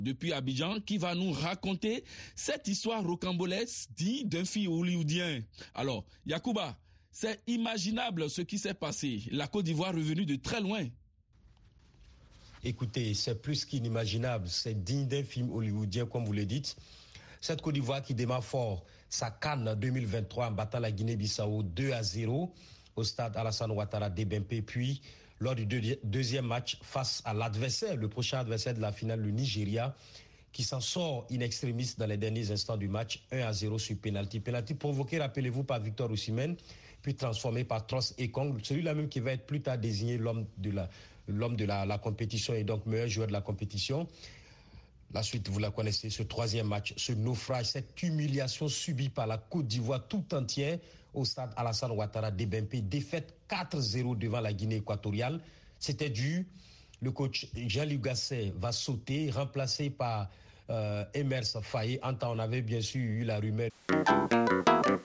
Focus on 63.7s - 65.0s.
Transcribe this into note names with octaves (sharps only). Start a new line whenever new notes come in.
F#2 D#3
C#2 G2 E4 G5 A5
A#2 A#3
F#2 B4
E2 A#3 E4 F#4 G#4 E5
G2 C3 D5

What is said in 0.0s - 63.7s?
depuis Abidjan qui va nous raconter cette histoire rocambolesque digne d'un film hollywoodien. Alors, Yakuba, c'est imaginable ce qui s'est passé. La Côte d'Ivoire revenue de très loin. Écoutez, c'est plus qu'inimaginable. C'est digne d'un film hollywoodien, comme vous le dites. Cette Côte d'Ivoire qui démarre fort sa canne 2023 en battant la Guinée-Bissau 2 à 0 au stade Alassane Ouattara d'Ebempe, puis lors du deuxième match face à l'adversaire, le prochain adversaire de la finale, le Nigeria, qui s'en sort in extremis dans les derniers instants du match, 1 à 0 sur penalty. Penalty provoqué, rappelez-vous, par Victor Osimhen, puis transformé par Tross Ekong, celui-là même qui va être plus tard désigné l'homme de la, la, compétition et donc meilleur joueur de la compétition. La suite, vous la connaissez, ce troisième match, ce naufrage, cette humiliation subie par la Côte d'Ivoire tout entière au stade Alassane Ouattara d'Ebempe, défaite 4-0 devant la Guinée équatoriale. C'était dû, le coach Jean-Luc va sauter, remplacé par euh, Emers Faye. En temps, on avait bien sûr eu la rumeur